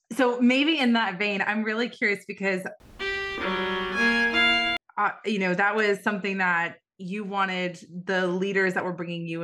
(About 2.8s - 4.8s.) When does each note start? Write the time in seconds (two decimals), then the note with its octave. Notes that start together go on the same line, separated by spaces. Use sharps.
3.00 G4
3.40 F#3 G3
3.94 A#3 G#5
4.29 E4 F5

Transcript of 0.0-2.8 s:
So maybe in that vein, I'm really curious because